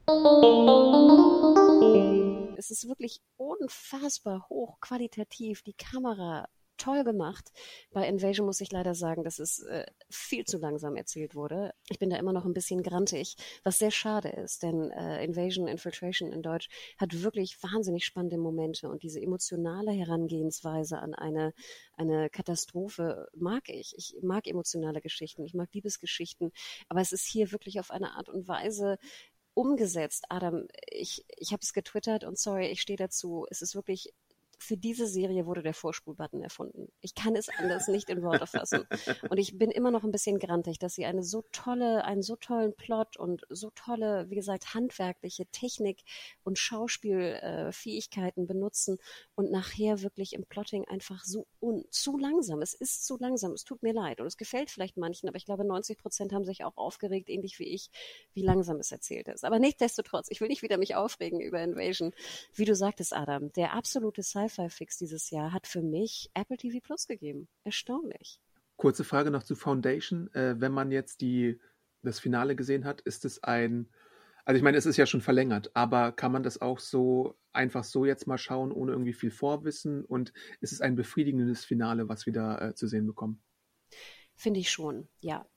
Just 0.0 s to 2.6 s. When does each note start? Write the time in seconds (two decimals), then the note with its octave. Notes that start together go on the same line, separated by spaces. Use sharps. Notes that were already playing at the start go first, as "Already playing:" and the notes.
0.08 D#4
0.25 D4
0.43 A#3
0.67 C4
0.93 D4
1.09 D#4
1.18 F4
1.43 D#4
1.56 G4
1.69 D#4
1.82 A3
1.95 G3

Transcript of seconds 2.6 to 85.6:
Es ist wirklich unfassbar hochqualitativ qualitativ, die Kamera toll gemacht. Bei Invasion muss ich leider sagen, dass es äh, viel zu langsam erzählt wurde. Ich bin da immer noch ein bisschen grantig, was sehr schade ist, denn äh, Invasion Infiltration in Deutsch hat wirklich wahnsinnig spannende Momente und diese emotionale Herangehensweise an eine, eine Katastrophe mag ich. Ich mag emotionale Geschichten, ich mag Liebesgeschichten, aber es ist hier wirklich auf eine Art und Weise umgesetzt. Adam, ich, ich habe es getwittert und sorry, ich stehe dazu. Es ist wirklich für diese Serie wurde der Vorspulbutton erfunden. Ich kann es anders nicht in Worte fassen. Und ich bin immer noch ein bisschen grantig, dass sie eine so tolle, einen so tollen Plot und so tolle, wie gesagt, handwerkliche Technik und Schauspielfähigkeiten äh, benutzen und nachher wirklich im Plotting einfach so un zu langsam. Es ist zu langsam. Es tut mir leid. Und es gefällt vielleicht manchen, aber ich glaube, 90 Prozent haben sich auch aufgeregt, ähnlich wie ich, wie langsam es erzählt ist. Aber nichtsdestotrotz, ich will nicht wieder mich aufregen über Invasion. Wie du sagtest, Adam, der absolute Sci Sci-Fi-Fix dieses Jahr hat für mich Apple TV Plus gegeben. Erstaunlich. Kurze Frage noch zu Foundation. Äh, wenn man jetzt die, das Finale gesehen hat, ist es ein, also ich meine, es ist ja schon verlängert, aber kann man das auch so einfach so jetzt mal schauen, ohne irgendwie viel Vorwissen? Und ist es ein befriedigendes Finale, was wir da äh, zu sehen bekommen? Finde ich schon, ja.